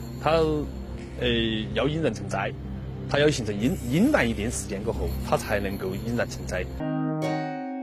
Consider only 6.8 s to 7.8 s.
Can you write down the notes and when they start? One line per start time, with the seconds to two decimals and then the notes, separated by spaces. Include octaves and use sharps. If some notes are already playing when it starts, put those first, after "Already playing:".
Already playing: D#3 G#3 C4 D#4 A#4
7.22 C4 D#4 F#4 C#5